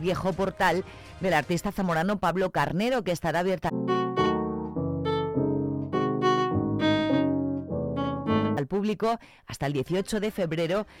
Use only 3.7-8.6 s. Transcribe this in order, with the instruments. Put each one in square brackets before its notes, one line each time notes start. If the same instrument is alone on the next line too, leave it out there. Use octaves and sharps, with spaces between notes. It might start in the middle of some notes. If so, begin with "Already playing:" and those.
Already playing: [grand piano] C3 F#3 A3 C4
[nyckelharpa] F#4
[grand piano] D#2 D#3 F#3 A3 D#4 [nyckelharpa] F#4
[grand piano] F#1 F#2 E3
[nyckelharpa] A4
[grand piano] F#1 F#2 C#3 G#3 D#4
[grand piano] C3 D#3 G#3 C4 [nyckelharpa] F#4
[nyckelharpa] F#4
[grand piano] A1 G#2 D#3
[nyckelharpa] D#4
[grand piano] F#2 C#3 F#3 C#4
E2 C3 E3 A3 C4
[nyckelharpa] C#4
[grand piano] G#1 G#2 D#3 [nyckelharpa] A3